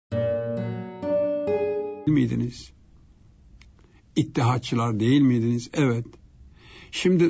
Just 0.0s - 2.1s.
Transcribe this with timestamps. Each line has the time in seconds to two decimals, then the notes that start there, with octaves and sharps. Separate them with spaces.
0.12 A#2
0.57 F#3
1.02 D4
1.47 G#4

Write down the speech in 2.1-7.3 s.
miydiniz? İttihatçılar değil miydiniz? Evet. Şimdi